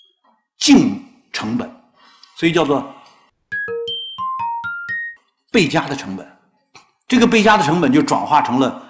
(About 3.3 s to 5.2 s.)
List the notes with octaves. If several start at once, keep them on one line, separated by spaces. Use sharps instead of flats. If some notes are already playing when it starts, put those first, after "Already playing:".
G#6
A#4
G7
C6
A#5
F6
A#6